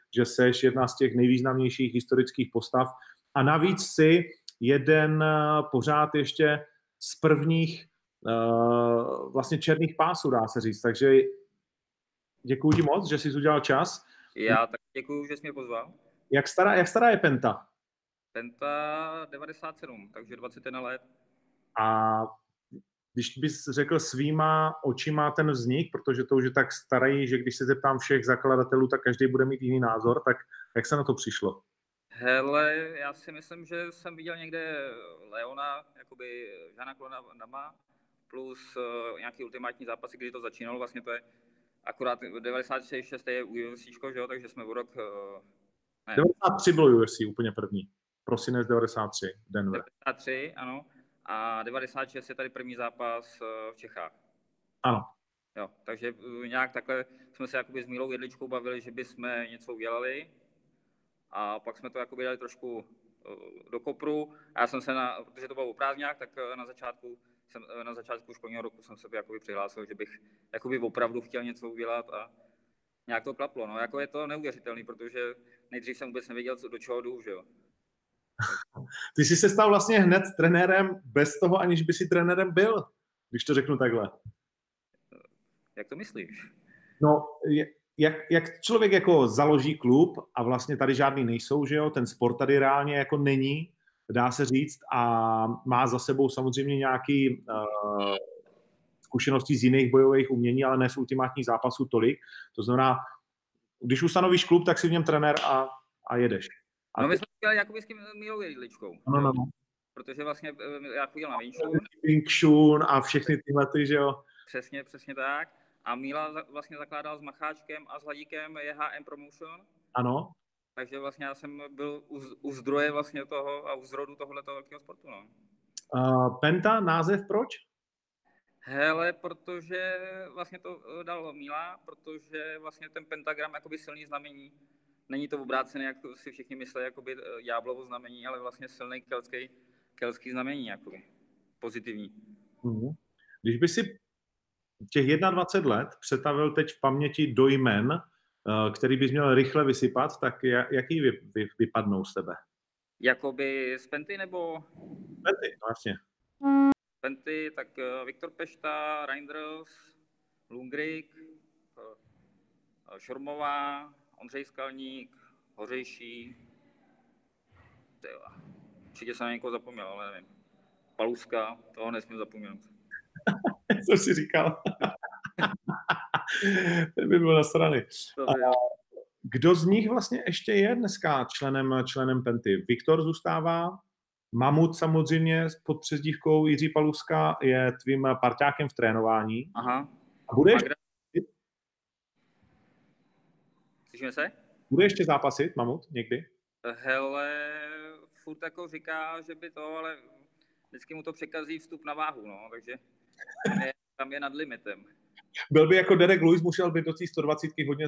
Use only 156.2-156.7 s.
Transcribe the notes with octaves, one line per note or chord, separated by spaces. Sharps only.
C#4